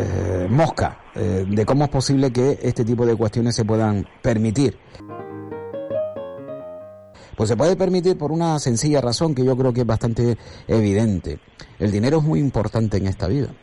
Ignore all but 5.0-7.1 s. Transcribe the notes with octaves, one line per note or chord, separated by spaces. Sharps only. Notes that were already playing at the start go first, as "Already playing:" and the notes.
Already playing: G#2
D#3 F4
G4
G#2
G2 A#4
D#3 C#5
C#5
G2 D#5
F2 C#5
C#3
D#5
F2
G2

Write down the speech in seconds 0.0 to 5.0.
mosca de cómo es posible que este tipo de cuestiones se puedan permitir.